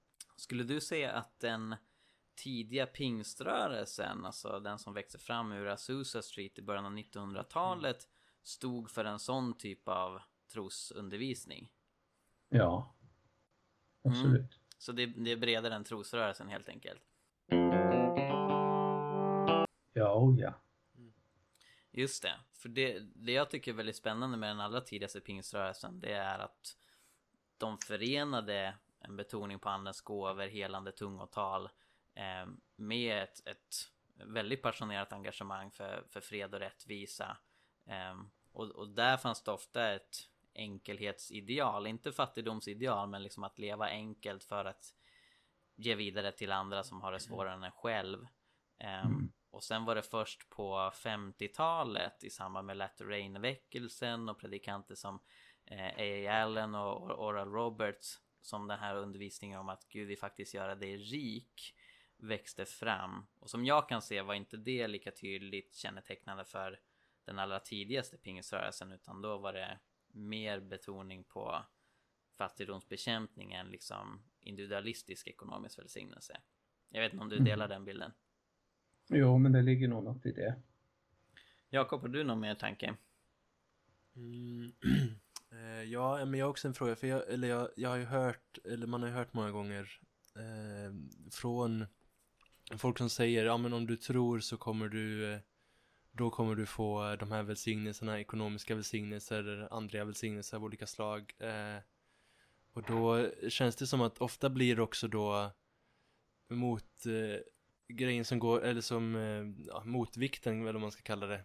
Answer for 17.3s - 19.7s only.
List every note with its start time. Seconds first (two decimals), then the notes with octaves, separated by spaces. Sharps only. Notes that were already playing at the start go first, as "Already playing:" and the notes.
17.51 F2 F3
17.72 F#2
17.91 B2
18.17 C#3
18.30 D3 G3
18.50 D3
19.09 G3
19.48 E3